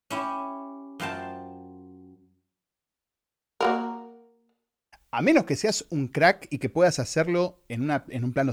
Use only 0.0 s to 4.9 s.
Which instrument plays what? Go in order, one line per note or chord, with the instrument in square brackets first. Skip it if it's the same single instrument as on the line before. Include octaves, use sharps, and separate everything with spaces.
[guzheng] C#4 E4 G4
F#2 F4 C5 G5 A5
[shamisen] A#3 F#4 A#4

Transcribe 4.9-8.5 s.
A menos que seas un crack y que puedas hacerlo en, una, en un plano